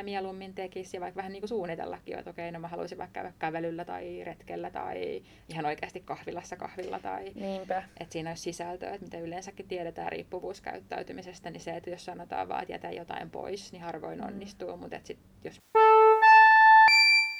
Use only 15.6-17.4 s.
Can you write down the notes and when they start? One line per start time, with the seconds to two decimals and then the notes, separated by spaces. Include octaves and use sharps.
15.75 A4
16.22 A5
16.88 D7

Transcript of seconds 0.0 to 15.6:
mieluummin tekisi ja vaikka vähän niin kuin suunnitellakin jo, että okei, no mä haluaisin vaikka käydä kävelyllä tai retkellä tai ihan oikeasti kahvilassa kahvilla tai Niinpä. että siinä olisi sisältöä, että mitä yleensäkin tiedetään riippuvuuskäyttäytymisestä, niin se, että jos sanotaan vaan, että jätä jotain pois, niin harvoin mm. onnistuu, mutta että sit, jos